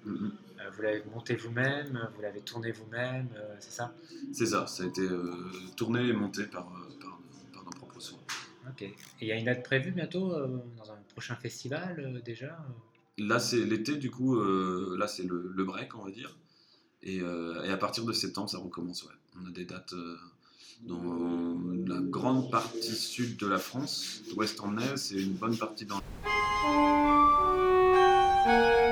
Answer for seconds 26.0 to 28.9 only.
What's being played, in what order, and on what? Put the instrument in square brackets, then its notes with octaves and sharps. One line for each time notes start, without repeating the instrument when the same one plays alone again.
[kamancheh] G#4 C6
[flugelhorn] D4
[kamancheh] D6
[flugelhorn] F#4
[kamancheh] G5
[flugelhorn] A#3 [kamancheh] F#5 G#5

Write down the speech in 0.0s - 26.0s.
Mm-hmm. Euh, vous l'avez monté vous-même, vous l'avez tourné vous-même, euh, c'est ça? C'est ça. Ça a été euh, tourné et monté par, par, nos propres soins. Ok. Et il y a une date prévue bientôt dans un prochain festival déjà Là c'est l'été du coup. là c'est le, le, break on va dire. Et, et, à partir de septembre ça recommence. Ouais. On a des dates dans la grande partie sud de la France, d'ouest en est, et une bonne partie dans